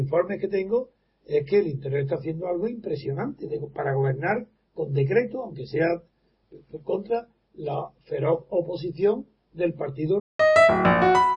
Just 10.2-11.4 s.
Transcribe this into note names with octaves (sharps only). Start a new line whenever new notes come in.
D#5
E5
D1
A#1
F#4
B5